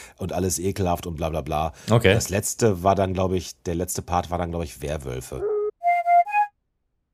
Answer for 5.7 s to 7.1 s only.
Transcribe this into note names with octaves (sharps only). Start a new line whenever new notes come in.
F5
F5
G#5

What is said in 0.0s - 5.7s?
und alles ekelhaft und bla bla bla. Okay. Das letzte war dann, glaube ich, der letzte Part war dann, glaube ich, Werwölfe.